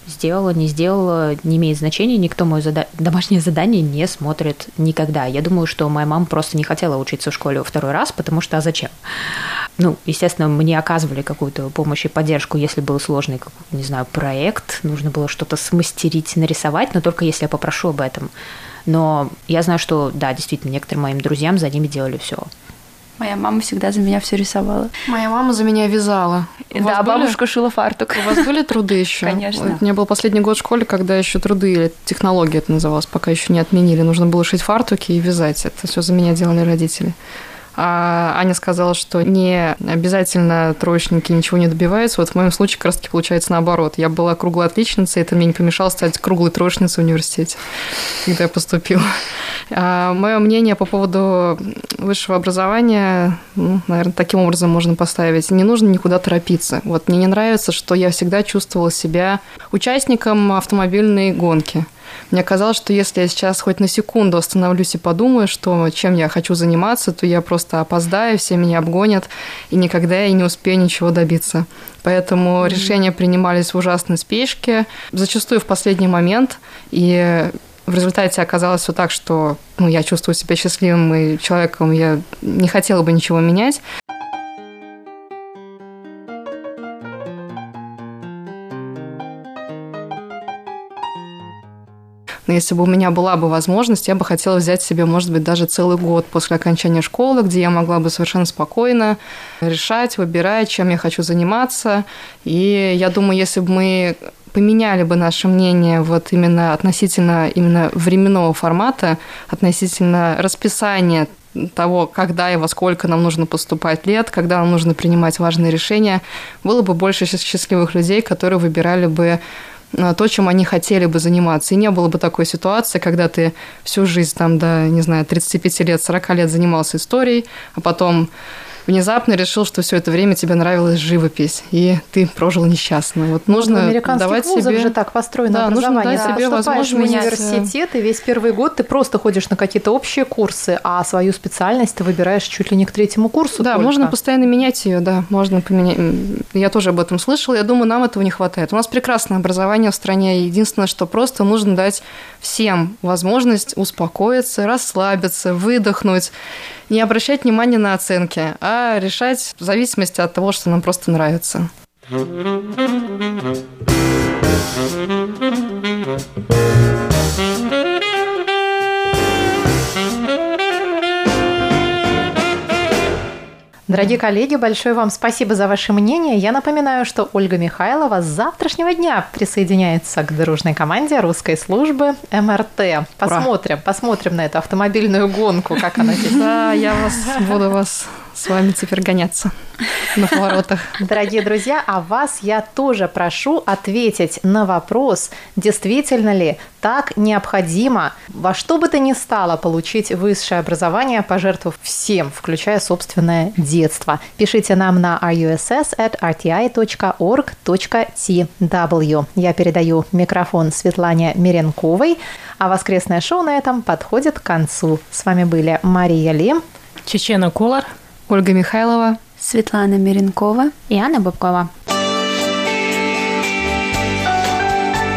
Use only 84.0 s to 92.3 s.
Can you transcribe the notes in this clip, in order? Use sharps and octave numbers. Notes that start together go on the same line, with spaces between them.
D#4 G5
G#5
D#4 G5
G#3
D#4
G4
G4
G3
G3
D#4
A#3 F5
C#5
D#4
C#5
A#3
F5
A#2 A#4
C5
C#5
F3
C5
A#2
G5
A#2 G#5
A#2
F3
G3
C3
D#3
C4 G5
C4
D#5
D#3
G#3 D#5
G5
G#3
F5
G#3
G5
G4 G#5
G4
G#5
A#5
F3
G#2
G#2
G#2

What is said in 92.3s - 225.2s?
но если бы у меня была бы возможность, я бы хотела взять себе, может быть, даже целый год после окончания школы, где я могла бы совершенно спокойно решать, выбирать, чем я хочу заниматься. И я думаю, если бы мы поменяли бы наше мнение вот именно относительно именно временного формата, относительно расписания того, когда и во сколько нам нужно поступать лет, когда нам нужно принимать важные решения, было бы больше счастливых людей, которые выбирали бы э, то, чем они хотели бы заниматься. И не было бы такой ситуации, когда ты всю жизнь, там, до, не знаю, 35 лет, 40 лет занимался историей, а потом внезапно решил, что все это время тебе нравилась живопись, и ты прожил несчастно. Вот ну, нужно в давать себе... же так построено да, образование. Нужно дать себе возможность... в университет, и весь первый год ты просто ходишь на какие-то общие курсы, а свою специальность ты выбираешь чуть ли не к третьему курсу Да, только. можно постоянно менять ее, да, можно поменять. Я тоже об этом слышала, я думаю, нам этого не хватает. У нас прекрасное образование в стране, единственное, что просто нужно дать всем возможность успокоиться, расслабиться, выдохнуть, не обращать внимания на оценки, а решать в зависимости от того, что нам просто нравится. Дорогие коллеги, большое вам спасибо за ваше мнение. Я напоминаю, что Ольга Михайлова с завтрашнего дня присоединяется к дружной команде русской службы МРТ. Посмотрим, Ура. посмотрим на эту автомобильную гонку, как она здесь. Да, я вас буду вас с вами теперь гоняться на поворотах. Дорогие друзья, а вас я тоже прошу ответить на вопрос, действительно ли так необходимо во что бы то ни стало получить высшее образование, пожертвовав всем, включая собственное детство. Пишите нам на russ at rti.org.tw. Я передаю микрофон Светлане Миренковой, а воскресное шоу на этом подходит к концу. С вами были Мария Ли, Чечена Кулар, Ольга Михайлова, Светлана Миренкова и Анна Бабкова.